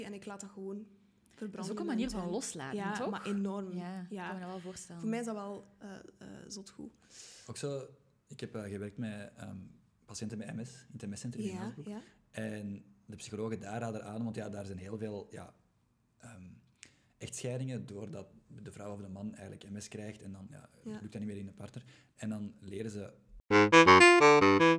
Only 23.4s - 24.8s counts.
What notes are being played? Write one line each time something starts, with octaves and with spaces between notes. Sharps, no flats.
G#2
E3
F#2
F4
D3
G2
E3